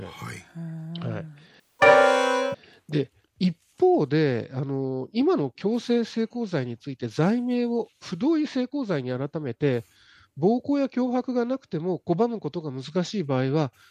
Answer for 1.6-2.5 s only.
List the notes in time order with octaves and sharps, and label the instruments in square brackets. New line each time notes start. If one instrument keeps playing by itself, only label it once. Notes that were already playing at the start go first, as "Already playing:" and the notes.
[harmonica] C4 B4 [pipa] G4 A#4 [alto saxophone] C#5 [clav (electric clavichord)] D5